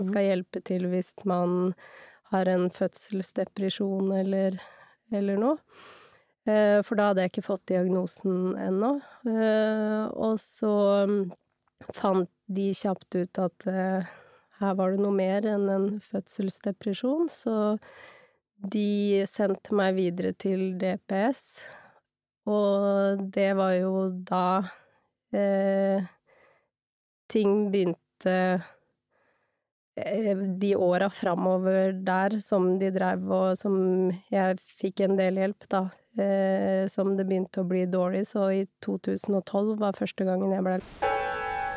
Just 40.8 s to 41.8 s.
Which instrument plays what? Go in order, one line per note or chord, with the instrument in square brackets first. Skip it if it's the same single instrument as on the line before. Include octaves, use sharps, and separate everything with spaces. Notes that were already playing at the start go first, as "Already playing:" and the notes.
[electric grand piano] A4 B4 C#5 G5 G#5